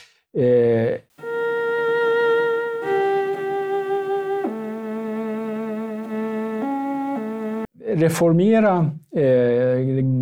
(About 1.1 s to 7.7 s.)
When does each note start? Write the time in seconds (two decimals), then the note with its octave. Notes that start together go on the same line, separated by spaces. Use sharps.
1.23 A#4
2.85 G4
3.38 G4
4.47 A3
6.08 A3
6.61 C#4
7.15 A3